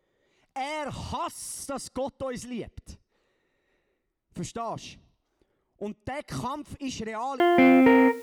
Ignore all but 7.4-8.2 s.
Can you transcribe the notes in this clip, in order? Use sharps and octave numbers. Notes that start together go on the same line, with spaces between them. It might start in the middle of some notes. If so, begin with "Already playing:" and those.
Already playing: F4
C4
A#4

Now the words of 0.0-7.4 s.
Er hasst, dass Gott uns liebt. Verstehst du? Und der Kampf ist real.